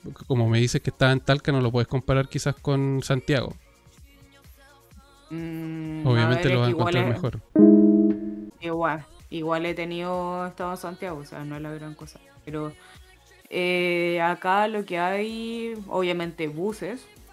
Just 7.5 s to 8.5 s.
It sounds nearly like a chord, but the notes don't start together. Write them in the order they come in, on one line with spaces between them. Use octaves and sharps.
D#4 G#3 E4